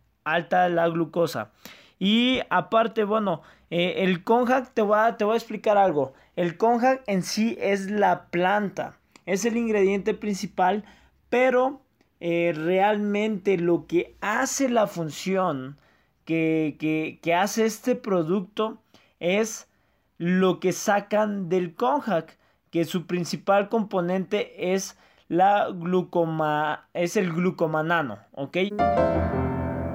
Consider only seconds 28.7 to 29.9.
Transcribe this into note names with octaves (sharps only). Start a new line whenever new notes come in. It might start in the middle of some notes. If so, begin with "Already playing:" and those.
Already playing: G#3
F1 D5 F5
E2 C5 E5
F1
C3